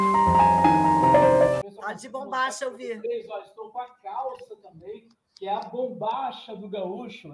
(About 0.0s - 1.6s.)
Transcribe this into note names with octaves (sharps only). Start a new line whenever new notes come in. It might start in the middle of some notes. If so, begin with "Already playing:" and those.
Already playing: G3 C6
A#5
F2
A#5
G#5
A#5
D#3 G#5
A#5
C3 A#5
D5
C5
D5